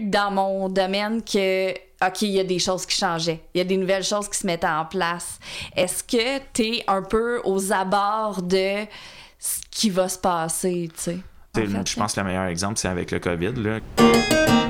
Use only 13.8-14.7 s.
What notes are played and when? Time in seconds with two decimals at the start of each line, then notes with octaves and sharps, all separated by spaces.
13.97 D#2 D#3 A#3 F4
14.14 G#4
14.31 D#4
14.47 D#3 A#3 C4